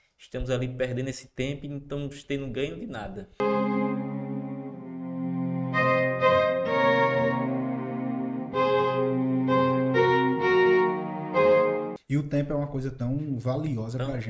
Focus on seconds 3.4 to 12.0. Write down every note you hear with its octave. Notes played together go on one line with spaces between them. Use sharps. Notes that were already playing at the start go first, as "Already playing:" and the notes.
Already playing: C#3 G#3 C4 G#4 C5
C3 F3 C4
C5 D#5
C5 D#5
C3 D#3 A#3 A#4 C#5
C3 F#3 C4 G#4 C5
G#4 C5
F#4 A#4
D#3 F#3 A#3 F#4 A#4
G#4 C5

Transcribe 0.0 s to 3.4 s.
estamos ali perdendo esse tempo e não estamos tendo ganho de nada.